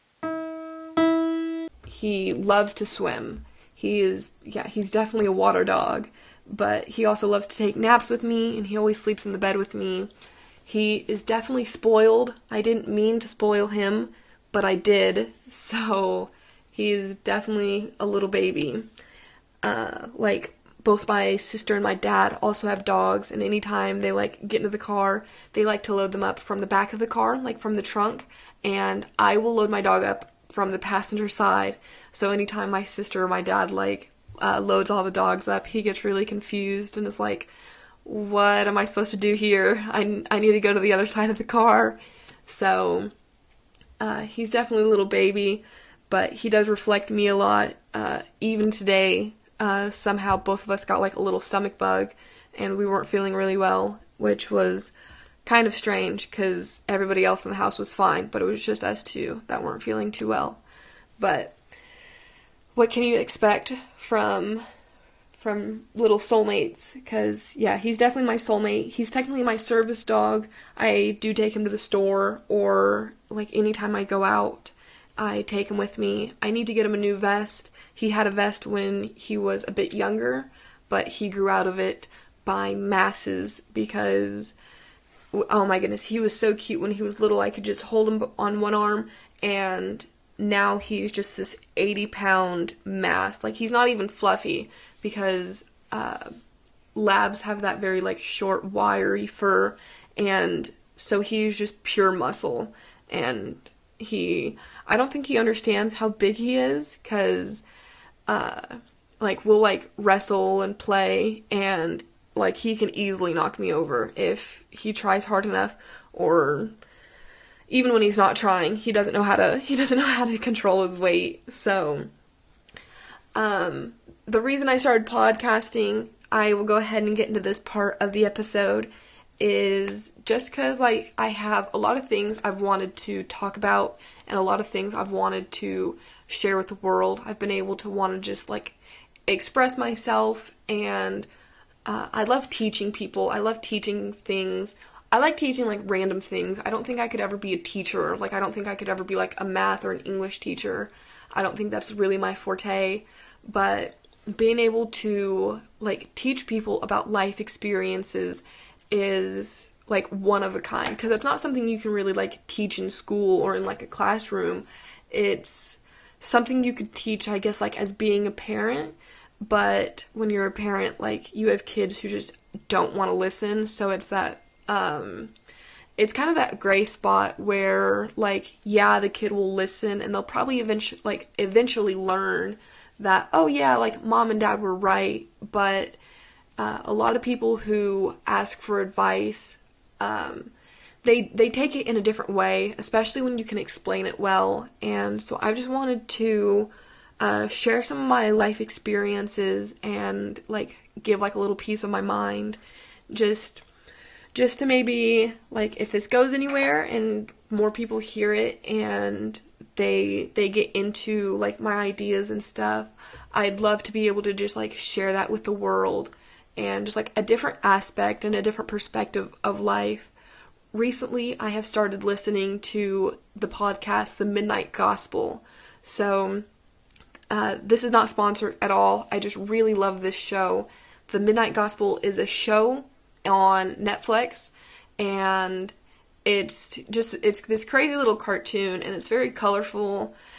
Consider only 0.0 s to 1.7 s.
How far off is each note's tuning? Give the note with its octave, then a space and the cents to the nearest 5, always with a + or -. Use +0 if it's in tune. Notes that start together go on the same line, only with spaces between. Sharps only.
E4 -45
E4 -20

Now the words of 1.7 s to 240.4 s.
he loves to swim. He is yeah, he's definitely a water dog but he also loves to take naps with me and he always sleeps in the bed with me. He is definitely spoiled. I didn't mean to spoil him, but I did. So he's definitely a little baby. Uh, like both my sister and my dad also have dogs and anytime they like get into the car, they like to load them up from the back of the car, like from the trunk, and I will load my dog up from the passenger side. So anytime my sister or my dad like uh, loads all the dogs up, he gets really confused and is like, "What am I supposed to do here? I I need to go to the other side of the car." So uh, he's definitely a little baby, but he does reflect me a lot. Uh, even today, uh, somehow both of us got like a little stomach bug, and we weren't feeling really well, which was kind of strange because everybody else in the house was fine, but it was just us two that weren't feeling too well. But what can you expect from from little soulmates because yeah he's definitely my soulmate. He's technically my service dog. I do take him to the store or like anytime i go out i take him with me. I need to get him a new vest. He had a vest when he was a bit younger but he grew out of it by masses because oh my goodness he was so cute when he was little. I could just hold him on one arm and now he's just this 80 pound mass. Like he's not even fluffy because uh, labs have that very like short, wiry fur, and so he's just pure muscle. And he, I don't think he understands how big he is because, uh, like we'll like wrestle and play, and like he can easily knock me over if he tries hard enough or even when he's not trying, he doesn't know how to he doesn't know how to control his weight. So um the reason I started podcasting, I will go ahead and get into this part of the episode is just cuz like I have a lot of things I've wanted to talk about and a lot of things I've wanted to share with the world. I've been able to want to just like express myself and uh, I love teaching people. I love teaching things I like teaching like random things. I don't think I could ever be a teacher. Like I don't think I could ever be like a math or an English teacher. I don't think that's really my forte, but being able to like teach people about life experiences is like one of a kind because it's not something you can really like teach in school or in like a classroom. It's something you could teach, I guess, like as being a parent. But when you're a parent, like you have kids who just don't want to listen, so it's that um, it's kind of that gray spot where like yeah the kid will listen and they'll probably eventually like eventually learn that oh yeah like mom and dad were right but uh, a lot of people who ask for advice um, they they take it in a different way especially when you can explain it well. And so i just wanted to uh, share some of my life experiences and like give like a little piece of my mind just just to maybe like if this goes anywhere and more people hear it and they they get into like my ideas and stuff i'd love to be able to just like share that with the world and just like a different aspect and a different perspective of life. Recently i have started listening to the podcast the midnight gospel. So uh, this is not sponsored at all. I just really love this show. The midnight gospel is a show on Netflix and it's just it's this crazy little cartoon and it's very colorful